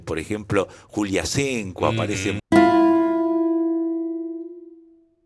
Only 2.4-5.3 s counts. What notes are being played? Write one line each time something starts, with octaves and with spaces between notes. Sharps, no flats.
E4 F4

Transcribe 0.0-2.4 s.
por ejemplo, Julia Senco Mm. aparecen